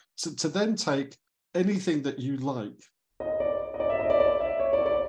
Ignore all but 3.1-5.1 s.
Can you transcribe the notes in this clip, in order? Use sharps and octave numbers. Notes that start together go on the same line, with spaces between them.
D#5
D5
D#5
D5
E5
D#5
D5
D5
E5
C#5
D5
D5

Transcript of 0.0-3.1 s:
To, to then take anything that you like